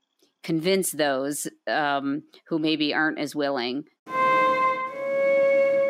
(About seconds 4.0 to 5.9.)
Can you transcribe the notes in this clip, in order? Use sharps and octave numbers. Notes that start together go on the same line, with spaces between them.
C5
C#5